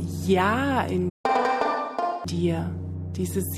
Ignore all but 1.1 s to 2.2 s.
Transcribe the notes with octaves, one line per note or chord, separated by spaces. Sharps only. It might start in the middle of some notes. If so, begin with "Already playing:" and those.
C4
B3
C4
D4
F4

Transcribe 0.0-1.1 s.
Ja in